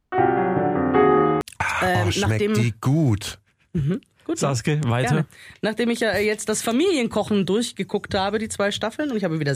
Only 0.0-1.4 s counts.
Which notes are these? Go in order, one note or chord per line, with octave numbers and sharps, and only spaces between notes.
F#4
C2 F4 G4
F#3
D3
F2
D#2 F#4 G#4
D#2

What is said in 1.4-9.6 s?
Ähm, Oh, schmeckt nachdem, die gut. Gut, Saske, weiter. Gerne. Nachdem ich ja jetzt das Familienkochen durchgeguckt habe, die zwei Staffeln, und ich habe wieder